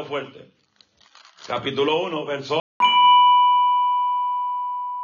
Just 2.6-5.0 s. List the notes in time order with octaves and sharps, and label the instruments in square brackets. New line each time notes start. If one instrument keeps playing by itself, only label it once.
[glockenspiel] B5 D7 F#7